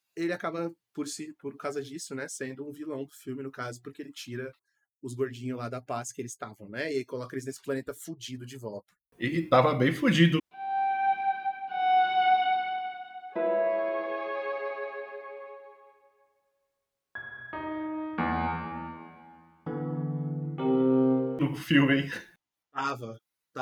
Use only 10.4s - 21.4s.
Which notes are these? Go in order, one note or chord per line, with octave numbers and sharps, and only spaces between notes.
G5
F#5
E4 G#4 B4 C#5
G#6
D#4
E2
D3 E3 B3
C3 G4 A#4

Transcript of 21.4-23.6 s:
no filme, hein? Tava,